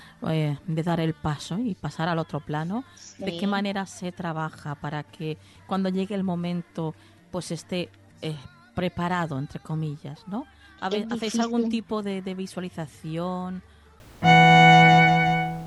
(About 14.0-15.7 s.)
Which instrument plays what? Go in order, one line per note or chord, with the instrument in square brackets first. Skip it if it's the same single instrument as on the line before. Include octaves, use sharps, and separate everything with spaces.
[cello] E3 F#5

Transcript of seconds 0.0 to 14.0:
eh, de dar el paso y pasar al otro plano, ¿de qué manera se trabaja para que cuando llegue el momento pues esté eh, preparado, entre comillas, ¿no? ¿Hacéis algún tipo de, visualización?